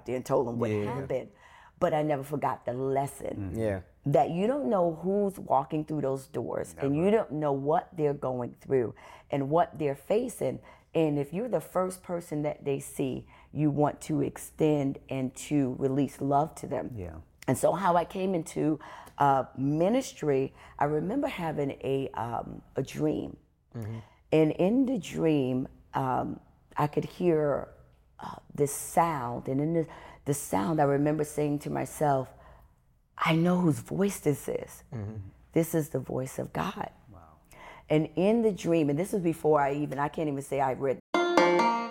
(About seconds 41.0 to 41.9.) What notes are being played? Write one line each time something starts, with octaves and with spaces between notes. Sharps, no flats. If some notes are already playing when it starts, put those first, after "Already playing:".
F4
F3
A#3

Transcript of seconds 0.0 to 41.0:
there and told them what Yeah. happened, but I never forgot the lesson Yeah. that you don't know who's walking through those doors and you don't know what they're going through and what they're facing. And if you're the first person that they see, you want to extend and to release love to them. Yeah. And so, how I came into uh, ministry, I remember having a um, a dream, and in the dream, um, I could hear uh, this sound, and in the, the sound, I remember saying to myself, "I know whose voice this is. This is the voice of God." And in the dream, and this was before I even, I can't even say I read